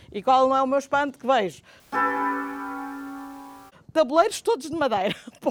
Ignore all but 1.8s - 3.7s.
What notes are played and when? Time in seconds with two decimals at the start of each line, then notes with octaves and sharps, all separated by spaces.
1.92 C#4 G4 A4 B4